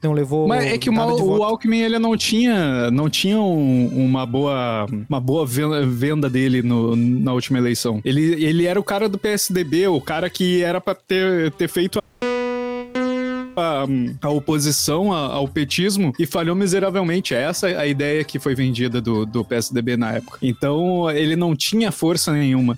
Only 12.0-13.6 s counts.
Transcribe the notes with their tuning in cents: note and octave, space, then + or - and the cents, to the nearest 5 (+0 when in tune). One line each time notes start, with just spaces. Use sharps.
B3 -15
B3 +45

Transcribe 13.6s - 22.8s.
a, a oposição a- ao petismo e falhou miseravelmente. É essa a ideia que foi vendida do, do PSDB na época. Então ele não tinha força nenhuma.